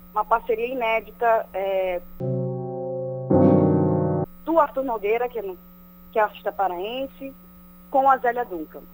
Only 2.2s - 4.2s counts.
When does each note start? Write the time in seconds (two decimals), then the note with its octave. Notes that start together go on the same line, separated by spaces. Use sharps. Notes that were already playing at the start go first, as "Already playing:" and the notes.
Already playing: C3 F#3 C4
3.30 G2 D#3 F#3 C4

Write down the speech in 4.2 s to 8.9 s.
do Arthur Nogueira, que é, que é artista paraense, com a Zélia Duncan.